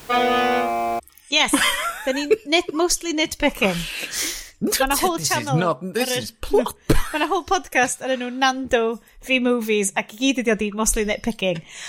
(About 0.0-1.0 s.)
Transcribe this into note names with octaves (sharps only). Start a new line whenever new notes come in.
A#2 A#3 B3